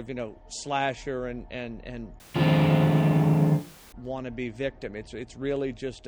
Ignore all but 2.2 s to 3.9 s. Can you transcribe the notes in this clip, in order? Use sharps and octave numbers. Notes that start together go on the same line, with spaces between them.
D3 D#3 F3 G#3 C4 F4